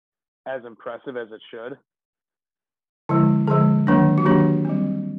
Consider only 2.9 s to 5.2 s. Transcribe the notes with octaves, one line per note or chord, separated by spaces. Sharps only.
D3 F3 G#3 E4
D3 F3 G#3 G#4
D#3 F#3 A#3 D4
F#4
D#3 F#3 A#3 D4 G4
G3 C4